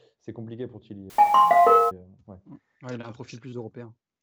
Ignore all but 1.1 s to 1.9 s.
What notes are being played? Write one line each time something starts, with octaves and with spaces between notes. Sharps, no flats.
G#5
C6
F5
A#4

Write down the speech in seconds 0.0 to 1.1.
C'est compliqué pour Tilly.